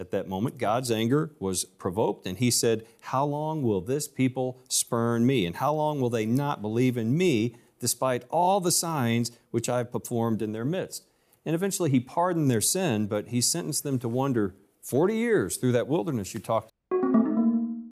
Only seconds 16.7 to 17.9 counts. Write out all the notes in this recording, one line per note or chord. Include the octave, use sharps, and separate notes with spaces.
F#4
C4
A3
D#4
A#3